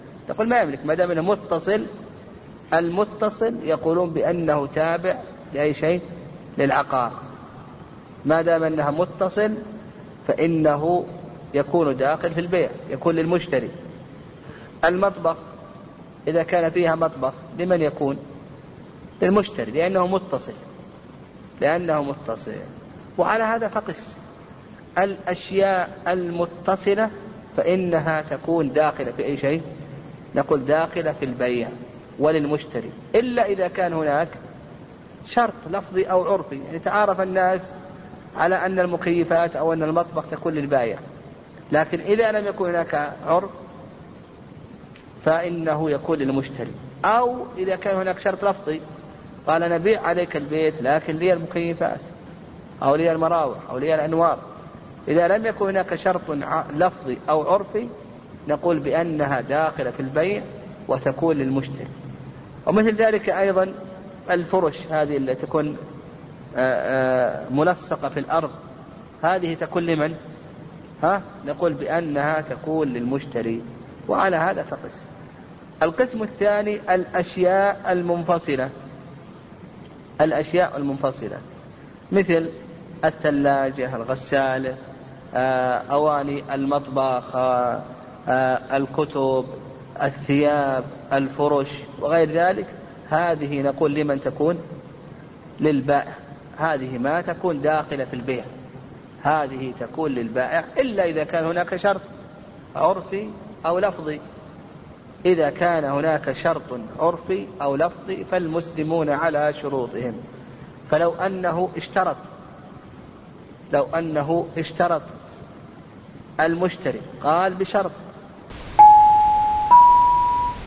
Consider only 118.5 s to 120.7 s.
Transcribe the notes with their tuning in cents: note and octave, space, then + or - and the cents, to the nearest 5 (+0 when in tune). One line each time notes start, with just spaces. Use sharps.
G#5 +25
B5 -25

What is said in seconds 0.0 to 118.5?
يقول ما يملك ما دام إنه متصل المتصل يقولون بأنه تابع لأي شيء؟ للعقار. ما دام أنها متصل فإنه يكون داخل في البيع يكون للمشتري. المطبخ إذا كان فيها مطبخ لمن يكون؟ للمشتري لأنه متصل. لأنه متصل. وعلى هذا فقس. الأشياء المتصلة فإنها تكون داخلة في أي شيء؟ نقول داخلة في البيع وللمشتري. إلا إذا كان هناك شرط لفظي أو عرفي يعني تعارف الناس على أن المكيفات أو أن المطبخ تكون للبايع. لكن إذا لم يكن هناك عرف فإنه يكون للمشتري. أو إذا كان هناك شرط لفظي قال نبيع عليك البيت لكن لي المكيفات أو لي المراوح أو لي الأنوار. إذا لم يكن هناك شرط لفظي أو عرفي نقول بأنها داخلة في البيع وتكون للمشتري. ومثل ذلك أيضا الفرش هذه التي تكون ملصقة في الأرض. هذه تكون لمن؟ ها؟ نقول بأنها تكون للمشتري. وعلى هذا فقس. القسم الثاني الأشياء المنفصلة. الأشياء المنفصلة. مثل الثلاجة الغسالة آه، أواني المطبخ آه، آه، الكتب الثياب الفرش وغير ذلك. هذه نقول لمن تكون للبائع. هذه ما تكون داخلة في البيع. هذه تكون للبائع إلا إذا كان هناك شرط عرفي أو لفظي. إذا كان هناك شرط عرفي أو لفظي فالمسلمون على شروطهم. فلو أنه اشترط لو أنه اشترط المشتري قال بشرط